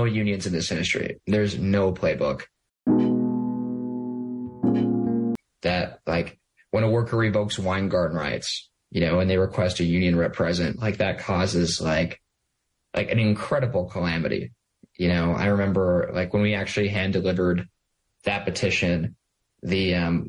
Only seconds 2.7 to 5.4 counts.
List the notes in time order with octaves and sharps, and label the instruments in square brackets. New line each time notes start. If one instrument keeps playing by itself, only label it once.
[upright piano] B2 G#3 D#4 [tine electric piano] B3
[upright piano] A#2 G#3 C#4 [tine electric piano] B3
[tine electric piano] A#3